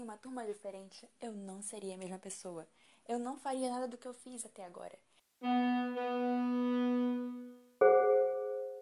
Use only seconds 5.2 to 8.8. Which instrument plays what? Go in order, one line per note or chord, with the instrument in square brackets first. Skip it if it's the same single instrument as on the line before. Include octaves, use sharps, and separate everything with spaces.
[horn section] B3
B3
[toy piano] G#4 C5 F#5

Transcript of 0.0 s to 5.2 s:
em uma turma diferente, eu não seria a mesma pessoa. Eu não faria nada do que eu fiz até agora.